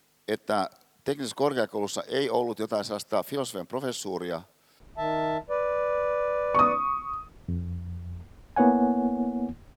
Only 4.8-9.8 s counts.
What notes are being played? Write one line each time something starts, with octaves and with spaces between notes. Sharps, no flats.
D#3 E5 A5
B4 D5
C#6 D#6
F2
A#3 B3 E4 C#5 F#5 G#5